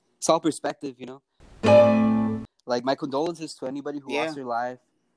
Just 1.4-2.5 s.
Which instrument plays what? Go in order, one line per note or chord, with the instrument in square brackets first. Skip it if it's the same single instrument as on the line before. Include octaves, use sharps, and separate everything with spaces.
[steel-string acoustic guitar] A2 A3 C4 F4 D5 G#5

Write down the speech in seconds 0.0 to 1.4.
it's all perspective. You know,